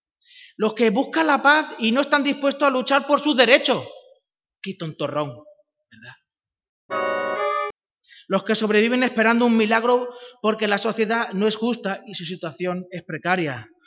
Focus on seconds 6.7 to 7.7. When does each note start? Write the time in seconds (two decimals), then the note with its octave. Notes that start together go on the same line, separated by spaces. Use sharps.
6.90 G#2 B2 G3 F#4 C#5 D#5
7.36 G#4 D5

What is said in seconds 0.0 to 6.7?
Los que buscan la paz y no están dispuestos a luchar por sus derechos. Qué tontorrón, ¿verdad?